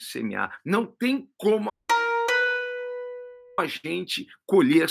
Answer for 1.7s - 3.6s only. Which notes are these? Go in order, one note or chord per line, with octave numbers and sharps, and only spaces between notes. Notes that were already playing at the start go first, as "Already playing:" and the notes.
A#4
B4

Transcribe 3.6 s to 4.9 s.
a gente colher